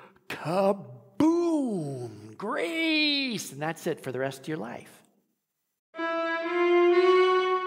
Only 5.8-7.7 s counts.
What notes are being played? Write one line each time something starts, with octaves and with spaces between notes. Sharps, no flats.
E4
F4
F#4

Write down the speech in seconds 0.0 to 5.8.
kaboom, grace, and that's it for the rest of your life.